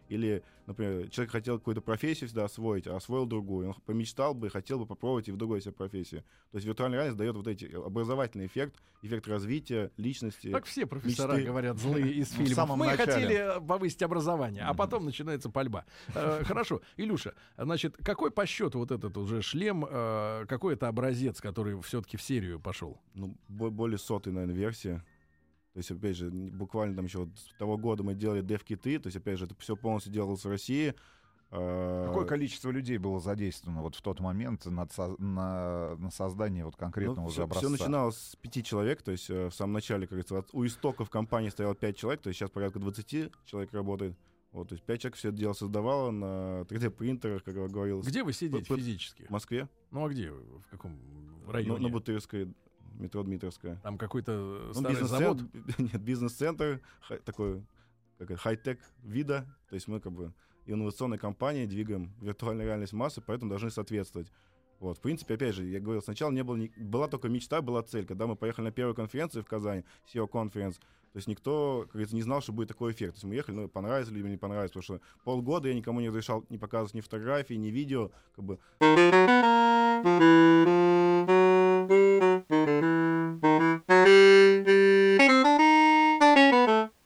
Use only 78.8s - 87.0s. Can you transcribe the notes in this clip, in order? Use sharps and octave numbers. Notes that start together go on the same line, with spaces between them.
D#3
F3
F#3
B3
A#3
F3
E3
F3
F#3
G3
F#3
D#3
D3
E3
D#3
E3
F#3
G3
G3
C#4
C4
D4
D#4
D4
C#4
B3
A3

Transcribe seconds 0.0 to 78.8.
Или, например, человек хотел какую-то профессию всегда освоить, а освоил другую. Он помечтал бы, хотел бы попробовать и в другой себе профессии. То есть виртуальная реальность дает вот эти образовательный эффект, эффект развития личности. Так все профессора мечты. говорят злые из в фильмов. самом Мы начале. хотели повысить образование, а потом начинается пальба. Э, Хорошо, Илюша, значит, какой по счету вот этот уже шлем, э, какой это образец, который все-таки в серию пошел? ну, бо- более сотой, наверное, версии. То есть, опять же, буквально там еще вот с того года мы делали дев-киты, то есть, опять же, это все полностью делалось в России. А, Какое количество людей было задействовано вот в тот момент над со- на, на создание вот конкретного уже все, образца? Ну, начиналось с пяти человек, то есть э, в самом начале, как говорится, от- у истоков компании стояло пять человек, то есть сейчас порядка 20 человек работает. Вот, то есть пять человек все это дело создавало на 3D-принтерах, как говорилось, Где вы сидите П- п- физически? в Москве, Ну а где? В каком на, районе? на Бутырской, метро Дмитровская. Там какой-то Ну, старый завод? нет, бизнес-центр, такой как хай-тек вида, то есть мы как бы инновационной компанией двигаем виртуальную реальность массы, поэтому должны соответствовать. Вот, в принципе, опять же, я говорил, сначала не было, ни- была только мечта, была цель. Когда мы поехали на первую конференцию в Казани, SEO конференц, то есть никто, как говорится, не знал, что будет такой эффект. То есть мы ехали, ну, понравилось людям, не понравилось, потому что полгода я никому не разрешал не показывать ни фотографии, ни видео, как бы